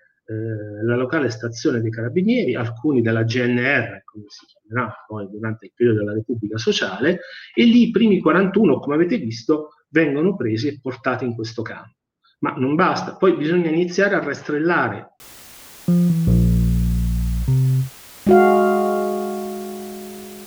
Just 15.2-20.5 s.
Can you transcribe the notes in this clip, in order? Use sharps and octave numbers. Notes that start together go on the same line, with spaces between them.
F3
E3
A#1
C3
G#3 F#4 F5